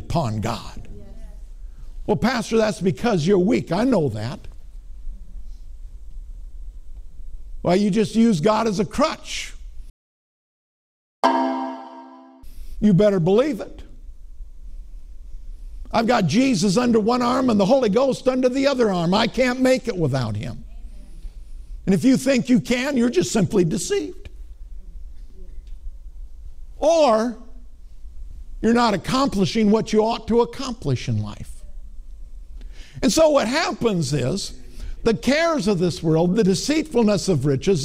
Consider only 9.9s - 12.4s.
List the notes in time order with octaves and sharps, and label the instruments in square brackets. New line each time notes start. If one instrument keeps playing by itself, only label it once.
[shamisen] C4 E4 A#5